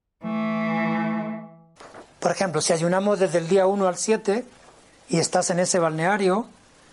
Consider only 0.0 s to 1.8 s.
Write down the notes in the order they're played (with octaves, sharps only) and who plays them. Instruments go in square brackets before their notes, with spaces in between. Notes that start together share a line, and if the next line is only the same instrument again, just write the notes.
[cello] E3 [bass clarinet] A3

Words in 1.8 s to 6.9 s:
por ejemplo, si ayunamos desde el día 1 al 7 y estás en ese balneario,